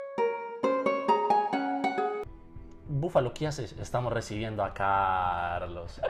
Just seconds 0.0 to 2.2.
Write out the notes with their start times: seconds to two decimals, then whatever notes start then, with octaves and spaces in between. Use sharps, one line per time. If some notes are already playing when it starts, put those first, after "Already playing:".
Already playing: C#5
0.18 A#4
0.63 C#4 C5
0.86 C#5
1.08 G#4 A#5
1.30 G#5
1.53 C#4 F#5
1.84 F#5
1.98 G#4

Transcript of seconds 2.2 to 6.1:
Búfalo, ¿qué haces? Estamos recibiendo a Carlos.